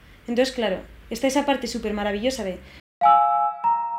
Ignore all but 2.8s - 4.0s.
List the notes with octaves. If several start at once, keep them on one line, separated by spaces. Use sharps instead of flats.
F5 G#5 E6
A#5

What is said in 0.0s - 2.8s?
Entonces, claro, está esa parte súper maravillosa de